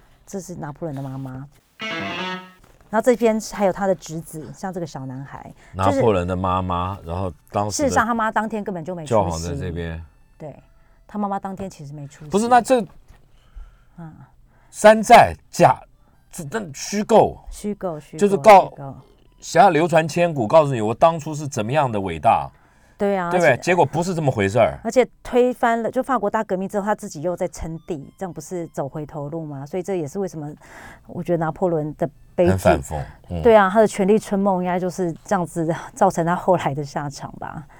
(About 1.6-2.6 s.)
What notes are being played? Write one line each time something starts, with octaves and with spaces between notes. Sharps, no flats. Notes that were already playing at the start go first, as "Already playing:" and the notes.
A3
E3
G2
F3
F#3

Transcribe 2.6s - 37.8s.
然后这边还有他的侄子，像这个小男孩，拿破仑的妈妈。然后当事实上他妈当天根本就没教皇在这边，对。他妈妈当天其实没出席。不是，那这，嗯，山寨假，这这虚构，虚构，虚就是告，想要流传千古，告诉你我当初是怎么样的伟大。对啊，对不对？结果不是这么回事儿。而且推翻了，就法国大革命之后，他自己又在称帝，这样不是走回头路吗？所以这也是为什么我觉得拿破仑的悲剧。反讽。对啊，他的权力春梦应该就是这样子造成他后来的下场吧。